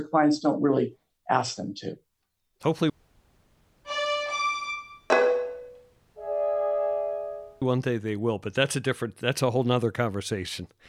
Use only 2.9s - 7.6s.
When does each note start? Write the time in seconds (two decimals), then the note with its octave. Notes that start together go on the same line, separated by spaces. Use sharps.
3.88 D5
4.29 D6
5.10 B4 C#5 E5
6.18 G#4 D5 E5